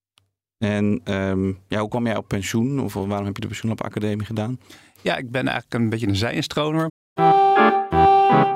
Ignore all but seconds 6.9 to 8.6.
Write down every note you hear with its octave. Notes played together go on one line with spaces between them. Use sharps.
E3 G4
A3 D4 F4 G#4
E2 G4
C#3 E3 G#3 B3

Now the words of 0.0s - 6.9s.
en um, ja, hoe kwam jij op pensioen? Of waarom heb je de Pensioenlab Academie gedaan? Ja, ik ben eigenlijk een beetje een zijinstromer.